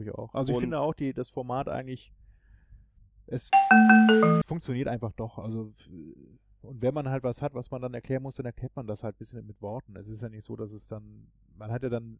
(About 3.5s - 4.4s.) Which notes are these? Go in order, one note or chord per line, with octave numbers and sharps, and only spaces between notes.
G5
A3
A3
A4
E3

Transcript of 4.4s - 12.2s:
funktioniert einfach doch. Also und wenn man halt was hat, was man dann erklären muss, dann erklärt man das halt ein bisschen mit Worten. Es ist ja nicht so, dass es dann, man hat ja dann,